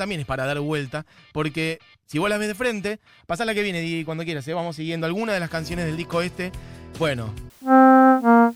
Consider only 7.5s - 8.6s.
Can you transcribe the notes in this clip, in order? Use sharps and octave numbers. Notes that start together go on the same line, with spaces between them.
C4
A#3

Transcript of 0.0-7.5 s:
también es para dar vuelta, porque si vos la ves de frente, pasá la que viene, Di, cuando quieras, ¿eh? vamos siguiendo alguna de las canciones del disco este. Bueno,